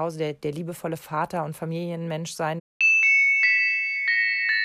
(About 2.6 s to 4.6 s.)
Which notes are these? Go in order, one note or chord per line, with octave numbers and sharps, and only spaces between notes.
E7
C#7
B6
A#6
A6